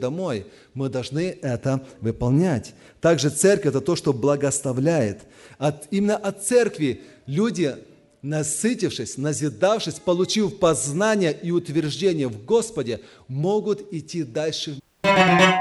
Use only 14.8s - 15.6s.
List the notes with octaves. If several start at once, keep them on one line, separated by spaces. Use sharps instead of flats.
G3
F#3
F3
F#3